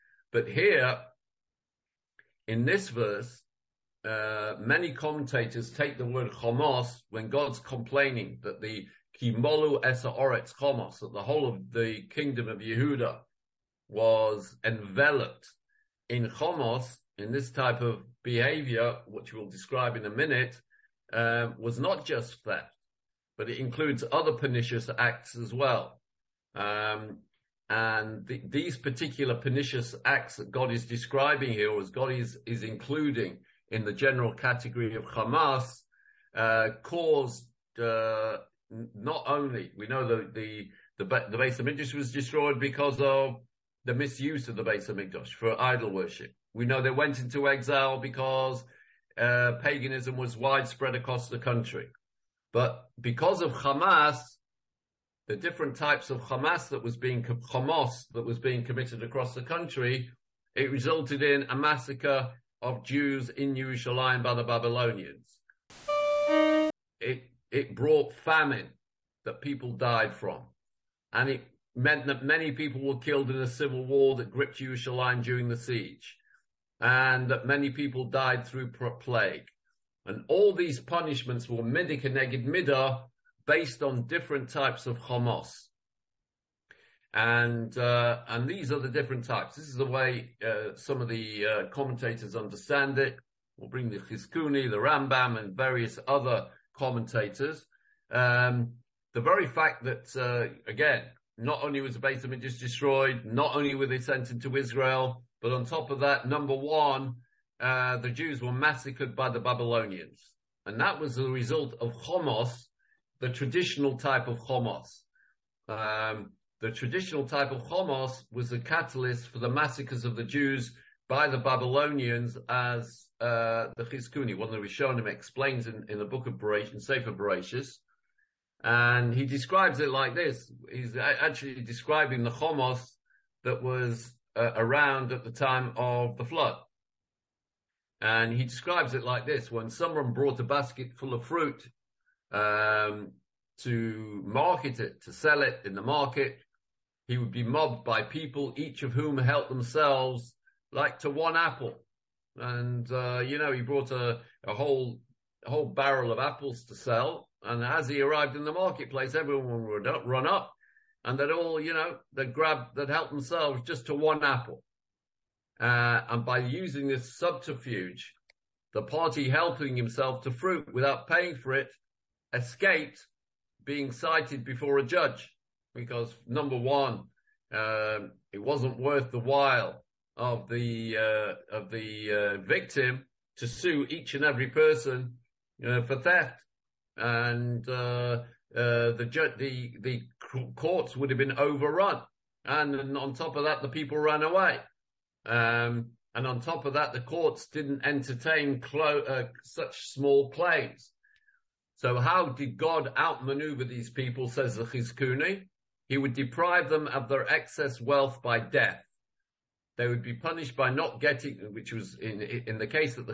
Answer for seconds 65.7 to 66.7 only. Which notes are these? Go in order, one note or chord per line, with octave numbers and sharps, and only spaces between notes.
D5
D#4